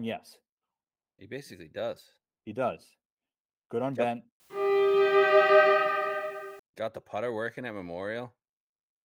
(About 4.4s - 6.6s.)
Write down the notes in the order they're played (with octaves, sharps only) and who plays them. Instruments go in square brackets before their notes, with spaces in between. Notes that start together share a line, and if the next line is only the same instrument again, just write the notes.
[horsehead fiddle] G4 D#5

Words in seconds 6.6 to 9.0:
Got the putter working at Memorial.